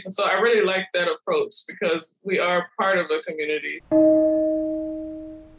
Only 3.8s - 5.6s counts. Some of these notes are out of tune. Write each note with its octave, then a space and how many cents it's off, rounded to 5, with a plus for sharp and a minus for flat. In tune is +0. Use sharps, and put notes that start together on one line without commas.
D#4 +25 D#5 +0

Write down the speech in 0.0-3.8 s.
And so I really like that approach because we are part of the community.